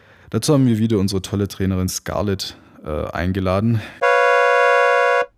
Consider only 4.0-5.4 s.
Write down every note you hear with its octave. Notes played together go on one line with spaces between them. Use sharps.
B4 C#5 F5